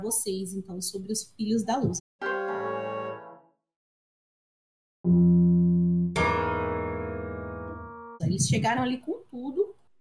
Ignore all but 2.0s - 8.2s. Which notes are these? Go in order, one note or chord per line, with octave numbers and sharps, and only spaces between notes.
G3 G4 C5 C#5 F5
A2 C#3 E3 A3
F2
E2 G#2 C#3 E3 G#3 A#3 D#4 C#5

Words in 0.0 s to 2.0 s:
vocês, então, sobre os filhos da luz.